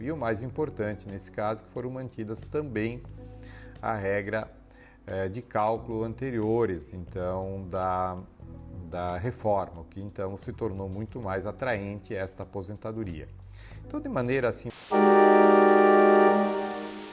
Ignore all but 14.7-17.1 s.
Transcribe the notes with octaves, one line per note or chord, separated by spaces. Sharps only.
G#3 D#4 F#4 G4 A#4 D5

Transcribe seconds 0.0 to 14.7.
E o mais importante nesse caso, que foram mantidas também a regra é, de cálculo anteriores, então, da da reforma, o que então se tornou muito mais atraente esta aposentadoria. Então, de maneira assim